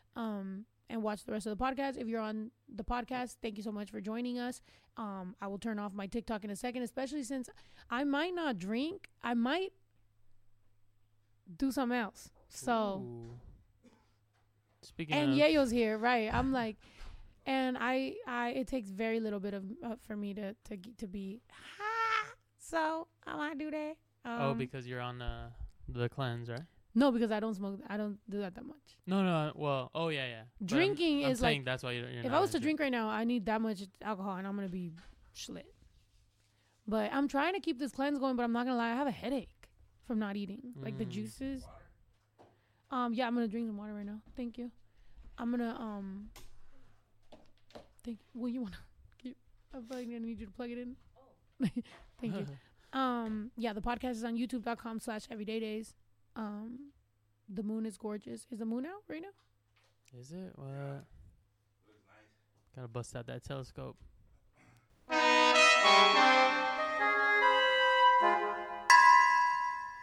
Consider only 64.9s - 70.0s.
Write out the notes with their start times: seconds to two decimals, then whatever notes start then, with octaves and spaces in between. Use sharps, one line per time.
65.11 B3 D#4
65.53 D#5 E5
65.84 G3 G#3 C#6
66.14 C4 D4 C5
66.78 D#5
67.00 C#4 G#4
67.15 G#4
67.42 C5 B5
68.21 G#3 F4
68.90 B5 C6 G#6 A6 B6